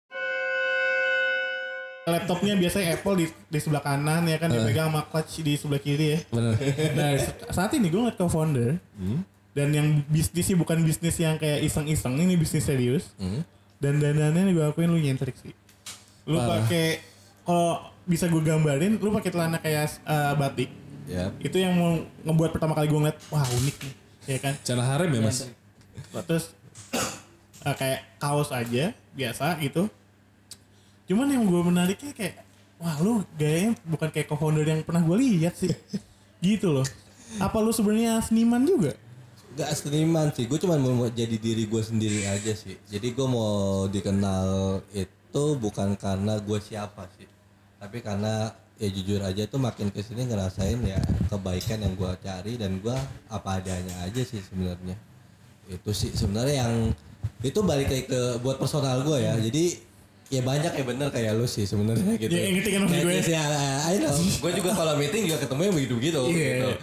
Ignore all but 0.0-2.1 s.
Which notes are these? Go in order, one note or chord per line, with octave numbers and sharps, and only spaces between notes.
C5 F#5